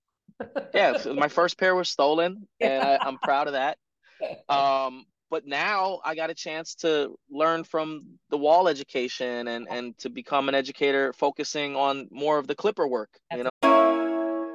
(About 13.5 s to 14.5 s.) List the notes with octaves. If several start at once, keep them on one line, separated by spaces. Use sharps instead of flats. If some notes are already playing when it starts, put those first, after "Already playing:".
A#3 C#4 E4 C#5 E5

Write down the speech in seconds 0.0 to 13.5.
kid. yeah, my first pair was stolen, and I, am proud of that. Um, but now I got a chance to learn from the Wahl education and and to become an educator focusing on more of the clipper work, That's you know.